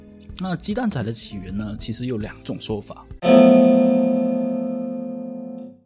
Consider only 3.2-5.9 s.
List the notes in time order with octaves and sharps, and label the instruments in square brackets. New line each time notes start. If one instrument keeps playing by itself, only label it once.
[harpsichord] F3 F#3 A3 B3 E4